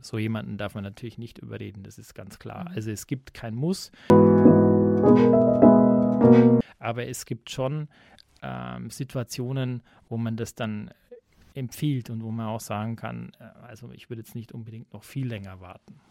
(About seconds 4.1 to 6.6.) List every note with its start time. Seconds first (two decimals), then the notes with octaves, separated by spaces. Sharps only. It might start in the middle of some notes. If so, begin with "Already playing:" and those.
Already playing: G#2 E3 B3 F#4
4.45 G#2 E3 B3
5.03 B2 G#3 B3 G#4
5.18 A#4
5.33 E5
5.47 D#5
5.62 B2 G#3 B3 E5
6.21 B2 A#3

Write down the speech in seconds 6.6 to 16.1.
aber es gibt schon ähm, Situationen, wo man das dann empfiehlt und wo man auch sagen kann, äh, also ich würde jetzt nicht unbedingt noch viel länger warten.